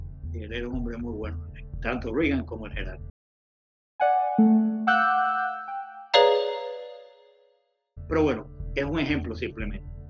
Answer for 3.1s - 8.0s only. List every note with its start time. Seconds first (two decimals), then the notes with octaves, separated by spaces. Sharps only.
4.00 D5 F#5 G#5
4.38 A3
4.87 F5 F#5 D6 E6 F#6 G6
5.68 G5
6.14 G#4 B4 C#5 D5 F5 A#5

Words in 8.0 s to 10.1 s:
Pero bueno, es un ejemplo simplemente.